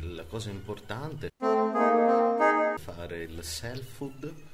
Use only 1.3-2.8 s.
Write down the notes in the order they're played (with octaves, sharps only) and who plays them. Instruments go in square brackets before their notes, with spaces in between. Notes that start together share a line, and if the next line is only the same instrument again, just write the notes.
[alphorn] A3 [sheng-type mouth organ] C4
[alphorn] A#3 [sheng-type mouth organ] D#4 G#4
[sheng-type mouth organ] C4
D#4 G#4